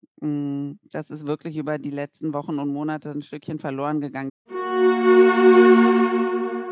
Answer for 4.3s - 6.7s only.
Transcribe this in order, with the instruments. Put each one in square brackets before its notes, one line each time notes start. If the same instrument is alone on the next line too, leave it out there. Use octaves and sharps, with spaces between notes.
[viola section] A#3 F#4